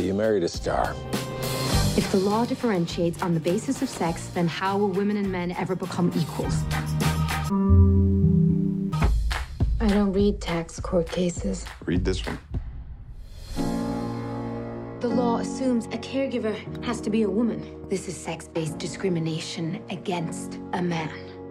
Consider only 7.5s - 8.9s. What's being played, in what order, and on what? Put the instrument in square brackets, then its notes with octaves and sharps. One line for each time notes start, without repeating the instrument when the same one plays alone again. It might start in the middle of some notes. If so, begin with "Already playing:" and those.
Already playing: [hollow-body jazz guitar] G3 [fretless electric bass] A3
[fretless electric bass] F2
D4
E3
D4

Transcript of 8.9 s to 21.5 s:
I don't read tax court cases. Read this one. The law assumes a caregiver has to be a woman. This is sex based discrimination against a man.